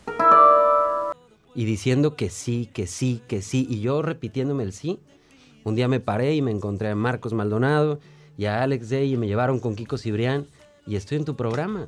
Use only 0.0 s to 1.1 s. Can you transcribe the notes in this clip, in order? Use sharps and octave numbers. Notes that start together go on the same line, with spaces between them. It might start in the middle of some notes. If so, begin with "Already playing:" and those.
A#4
E4
D5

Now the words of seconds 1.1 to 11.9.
y diciendo que sí, que sí, que sí, y yo repitiéndome el sí. Un día me paré y me encontré a Marcos Maldonado y a Alex Day y me llevaron con Kiko Cibrián y estoy en tu programa.